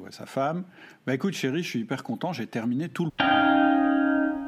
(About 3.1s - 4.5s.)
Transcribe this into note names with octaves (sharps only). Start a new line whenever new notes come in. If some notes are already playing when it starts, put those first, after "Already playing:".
C#4 D#4 F5 G5